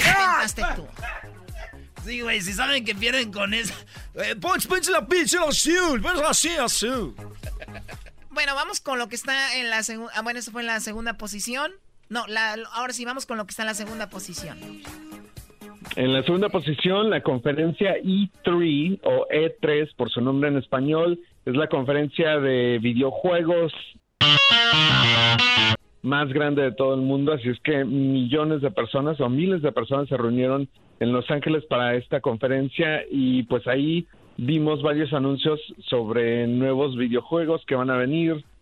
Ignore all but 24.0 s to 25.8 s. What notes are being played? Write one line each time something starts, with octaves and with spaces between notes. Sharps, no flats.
D3
C#5
A#3
D#3
C2
A#2
A#2
B3
A2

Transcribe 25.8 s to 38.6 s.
más grande de todo el mundo, así es que millones de personas o miles de personas se reunieron en Los Ángeles para esta conferencia y pues ahí vimos varios anuncios sobre nuevos videojuegos que van a venir,